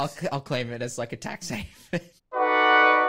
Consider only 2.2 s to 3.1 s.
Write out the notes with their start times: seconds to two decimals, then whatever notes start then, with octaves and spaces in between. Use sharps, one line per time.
2.35 D#4 F#4 A4 B4 D5 F#5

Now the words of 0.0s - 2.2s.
I'll, I'll claim it as like a tax haven.